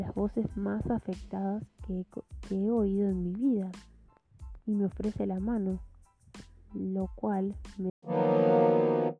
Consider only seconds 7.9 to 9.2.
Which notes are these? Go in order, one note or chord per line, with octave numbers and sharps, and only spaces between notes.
D#3 F3 F#3 A#3 B3